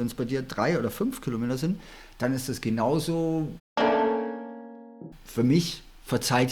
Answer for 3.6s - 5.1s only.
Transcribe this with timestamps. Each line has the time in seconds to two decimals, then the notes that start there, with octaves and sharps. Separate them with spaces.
3.77 A3 A#3 C#4 D4